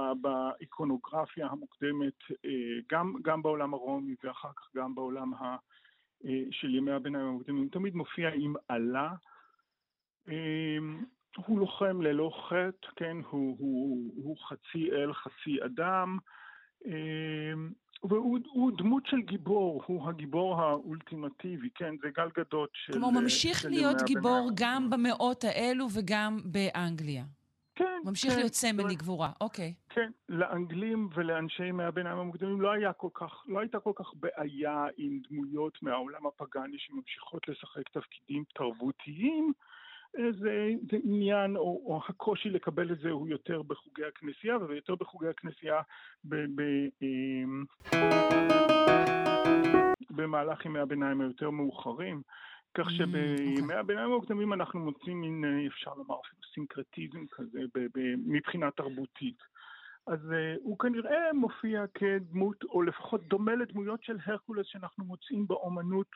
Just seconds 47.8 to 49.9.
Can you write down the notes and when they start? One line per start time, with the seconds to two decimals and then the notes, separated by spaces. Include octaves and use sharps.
47.92 E3
48.02 G#4
48.11 D#4
48.30 E3 E4
48.49 D#4
48.69 D#4
48.87 E3 F#4
49.07 E3
49.26 D#4
49.45 E3 E4
49.64 E3
49.74 F#4